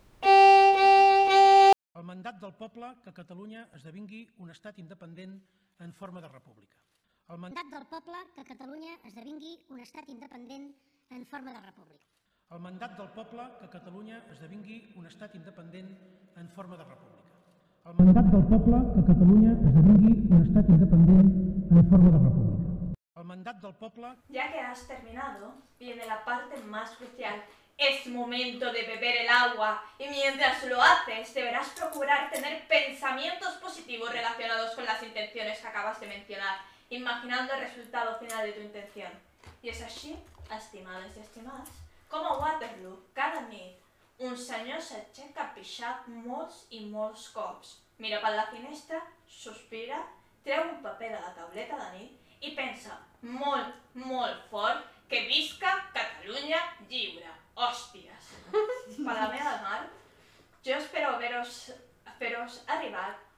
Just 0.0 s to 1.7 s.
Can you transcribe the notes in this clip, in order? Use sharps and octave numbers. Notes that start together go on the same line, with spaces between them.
G4
G4
G4